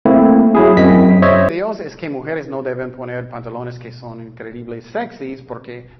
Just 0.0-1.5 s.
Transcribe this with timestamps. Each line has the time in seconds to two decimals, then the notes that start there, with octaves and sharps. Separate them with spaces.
0.05 A3 A#3 C4 E4
0.55 F#3 E4 G#4
0.77 F#2 C4 D#5 B6
1.22 C5 C#5 D#5 E5